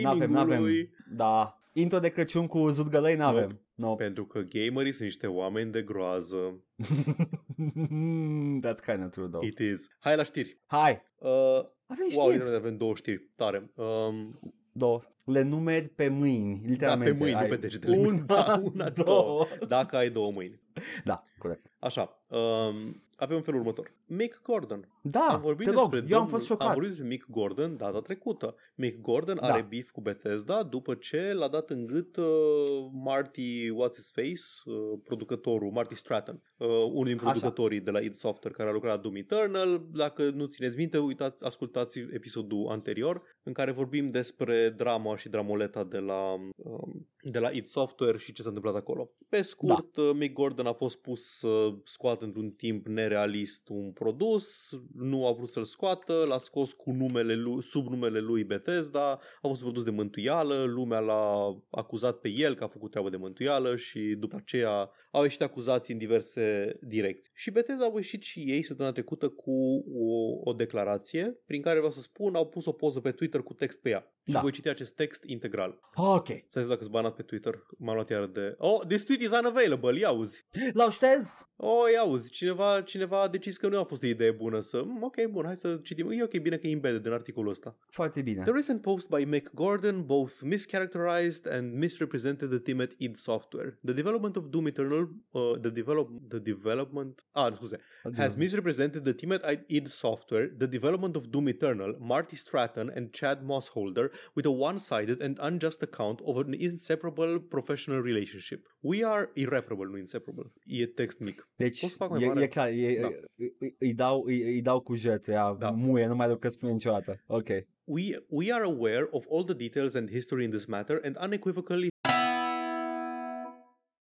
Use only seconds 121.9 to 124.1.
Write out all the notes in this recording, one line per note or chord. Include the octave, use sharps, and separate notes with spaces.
B3 E4